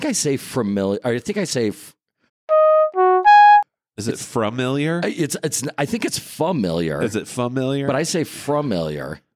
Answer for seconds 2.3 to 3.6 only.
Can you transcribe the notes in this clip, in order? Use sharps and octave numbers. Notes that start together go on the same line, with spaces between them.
D#5
F#4
G#5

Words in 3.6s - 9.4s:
is it familiar? it's it's. I think it's familiar, Is it familiar? but I say familiar.